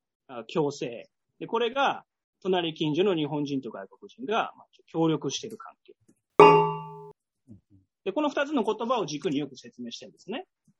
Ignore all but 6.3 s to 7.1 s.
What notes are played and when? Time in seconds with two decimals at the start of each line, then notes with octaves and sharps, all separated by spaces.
6.40 G#4 A5 B5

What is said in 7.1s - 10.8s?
うんで、この二つの言葉を軸によく説明してるんですね。